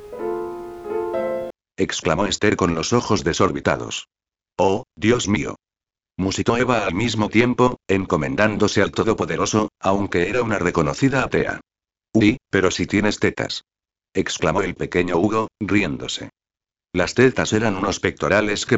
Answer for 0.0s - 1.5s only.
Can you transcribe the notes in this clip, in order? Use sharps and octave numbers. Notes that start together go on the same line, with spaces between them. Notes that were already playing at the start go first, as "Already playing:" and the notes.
Already playing: G#4
B4
F4 A4
G#4
F4 A4
C5 E5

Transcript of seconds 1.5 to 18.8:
exclamó Esther con los ojos desorbitados. Oh, Dios mío. Musitó Eva al mismo tiempo, encomendándose al Todopoderoso, aunque era una reconocida atea. Uy, pero si tienes tetas exclamó el pequeño Hugo, riéndose. Las tetas eran unos pectorales que